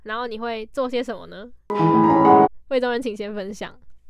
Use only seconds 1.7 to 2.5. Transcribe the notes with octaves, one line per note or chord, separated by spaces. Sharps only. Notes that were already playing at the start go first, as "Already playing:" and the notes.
Already playing: G#3 B5
E3
B5
A2
A#5
C#4 B5
G#3 F#5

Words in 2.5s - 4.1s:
魏宗仁，请先分享。